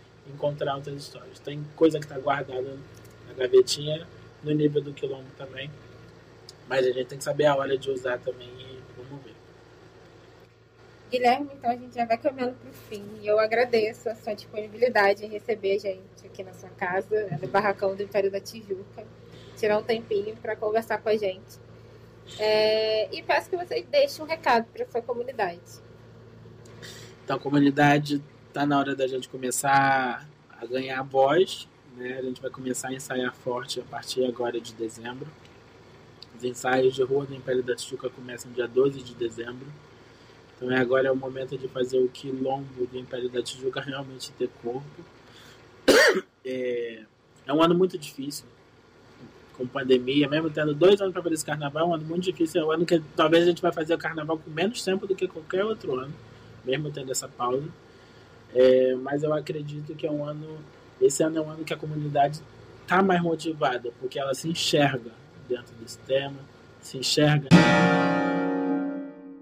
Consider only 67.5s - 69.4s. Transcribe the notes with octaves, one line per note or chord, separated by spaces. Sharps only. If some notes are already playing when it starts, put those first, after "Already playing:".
F3 F#3 C#4 D#4 A#4 D5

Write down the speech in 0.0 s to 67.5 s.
encontrar outras histórias. Tem coisa que está guardada na gavetinha, no nível do quilombo também. Mas a gente tem que saber a hora de usar também e vamos ver. Guilherme, então a gente já vai caminhando para o fim. E eu agradeço a sua disponibilidade em receber a gente aqui na sua casa, no barracão do Império da Tijuca. Tirar um tempinho para conversar com a gente. É, e peço que vocês deixem um recado para sua comunidade. Então, a comunidade está na hora da gente começar a ganhar voz. Né? A gente vai começar a ensaiar forte a partir agora de dezembro. Os ensaios de rua do Império da Tijuca começam dia 12 de dezembro. Então é agora é o momento de fazer o quilombo do Império da Tijuca realmente ter corpo. É, é um ano muito difícil, com pandemia, mesmo tendo dois anos para fazer esse carnaval, é um ano muito difícil. É um ano que talvez a gente vai fazer o carnaval com menos tempo do que qualquer outro ano, mesmo tendo essa pausa. É, mas eu acredito que é um ano. Esse ano é um ano que a comunidade está mais motivada, porque ela se enxerga dentro desse tema, se enxerga